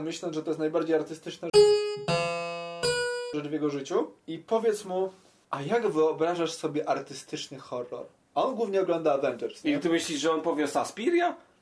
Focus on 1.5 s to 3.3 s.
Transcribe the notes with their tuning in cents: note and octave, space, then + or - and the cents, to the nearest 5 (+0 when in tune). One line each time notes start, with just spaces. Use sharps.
G#4 +5
F3 -45
B4 -25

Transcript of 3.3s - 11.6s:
rzecz w jego życiu i powiedz mu, a jak wyobrażasz sobie artystyczny horror? A on głównie ogląda Avengers. nie? I ty myślisz, że on powie Saspiria?